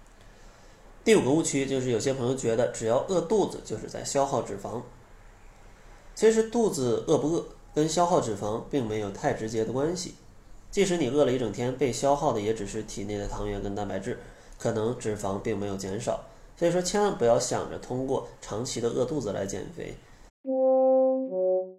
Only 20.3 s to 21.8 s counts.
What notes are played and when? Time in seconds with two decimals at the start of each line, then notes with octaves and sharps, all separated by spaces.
20.48 C4
21.28 F#3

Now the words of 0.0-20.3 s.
第五个误区就是有些朋友觉得只要饿肚子就是在消耗脂肪。其实肚子饿不饿跟消耗脂肪并没有太直接的关系。即使你饿了一整天，被消耗的也只是体内的糖原跟蛋白质，可能脂肪并没有减少。所以说千万不要想着通过长期的饿肚子来减肥。